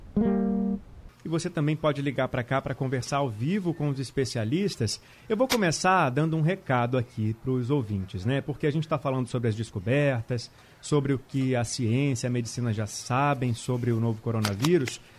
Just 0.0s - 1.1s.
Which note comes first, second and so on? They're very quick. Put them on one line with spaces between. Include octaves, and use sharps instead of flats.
G#3 A#3 G3